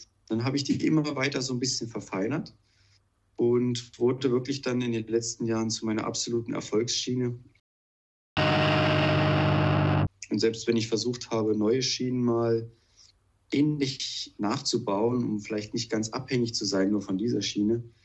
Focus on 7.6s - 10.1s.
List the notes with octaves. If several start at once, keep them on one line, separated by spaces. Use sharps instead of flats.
G2 D3 D#4 F#4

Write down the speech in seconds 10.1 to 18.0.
Und selbst wenn ich versucht habe, neue Schienen mal ähnlich nachzubauen, um vielleicht nicht ganz abhängig zu sein nur von dieser Schiene,